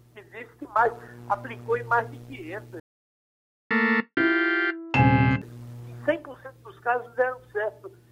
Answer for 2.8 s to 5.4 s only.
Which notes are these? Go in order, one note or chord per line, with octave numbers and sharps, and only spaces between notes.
A3 A#3
E4 F4 G4
D#1 C3 G#5 E7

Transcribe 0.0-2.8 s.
que disse que mais, aplicou em mais de 500.